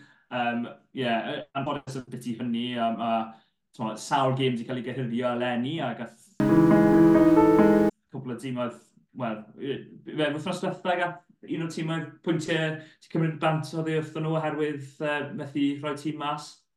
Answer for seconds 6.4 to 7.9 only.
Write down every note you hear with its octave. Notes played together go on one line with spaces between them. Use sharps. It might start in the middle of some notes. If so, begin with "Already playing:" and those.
Already playing: C#3 G#3 D#4
E3
G#3
E3
D#4
A4
G#3